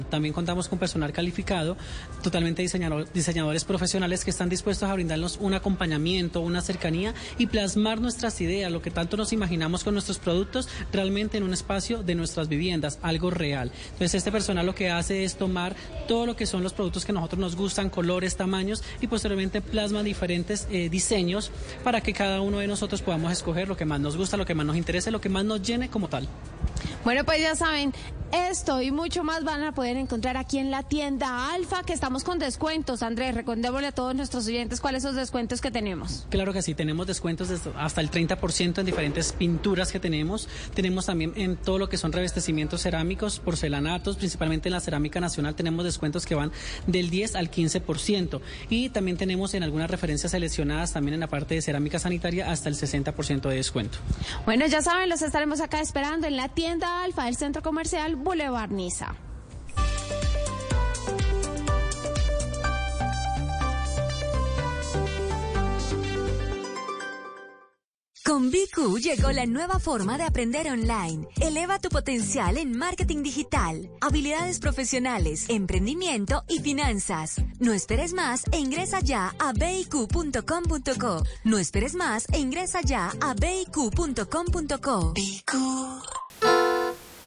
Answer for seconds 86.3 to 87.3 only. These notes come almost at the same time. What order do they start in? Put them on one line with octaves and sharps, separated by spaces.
A4 B3 F4